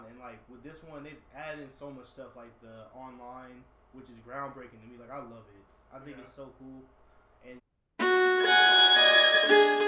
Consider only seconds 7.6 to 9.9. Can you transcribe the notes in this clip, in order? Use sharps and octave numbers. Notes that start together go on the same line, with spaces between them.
F#4
F#5 G#5 G#6
D5 D#5
D4 G#4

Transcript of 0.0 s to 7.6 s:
and like with this one, they've added in so much stuff, like the online, which is groundbreaking to me. Like I love it. I think Yeah. it's so cool, and